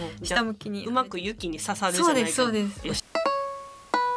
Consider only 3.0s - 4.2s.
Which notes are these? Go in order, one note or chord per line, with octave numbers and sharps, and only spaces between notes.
E5
C#5
B4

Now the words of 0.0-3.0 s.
ね。下向きに。うまく雪に刺さるじゃないそうですそうです。